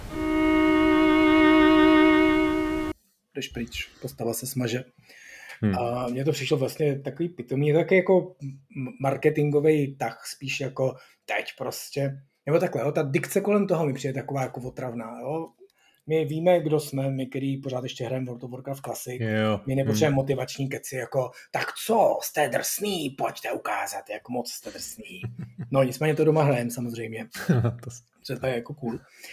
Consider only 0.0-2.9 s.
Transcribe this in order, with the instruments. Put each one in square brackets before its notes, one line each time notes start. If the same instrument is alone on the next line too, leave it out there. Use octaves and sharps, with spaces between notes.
[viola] D#4 F#4